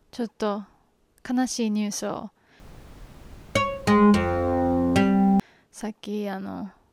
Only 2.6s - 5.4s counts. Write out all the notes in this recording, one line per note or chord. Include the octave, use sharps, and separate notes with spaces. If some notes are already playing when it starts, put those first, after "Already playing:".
C#5
G#3
F2
G3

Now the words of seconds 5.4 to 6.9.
さっきあの